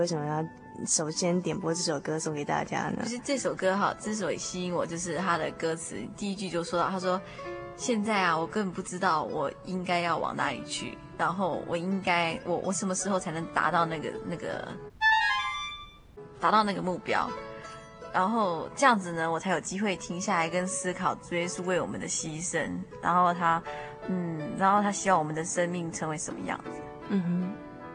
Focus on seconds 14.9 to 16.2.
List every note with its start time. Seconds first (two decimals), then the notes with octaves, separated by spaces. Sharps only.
15.01 A5
15.11 A#5
15.20 G#5
15.29 C6
15.39 D6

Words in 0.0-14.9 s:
为什么要首先点播这首歌送给大家呢？就是这首歌哈，之所以吸引我，就是它的歌词第一句就说到：“他说，现在啊，我根本不知道我应该要往哪里去，然后我应该我我什么时候才能达到那个那个